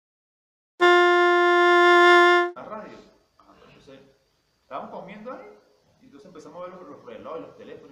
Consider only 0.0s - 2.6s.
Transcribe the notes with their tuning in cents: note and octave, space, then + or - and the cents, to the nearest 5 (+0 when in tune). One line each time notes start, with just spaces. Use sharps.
F4 +10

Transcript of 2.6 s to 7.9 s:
la radio. Ah, Entonces, estábamos comiendo ahí, y entonces empezamos a ver los, los relojes, los teléfonos.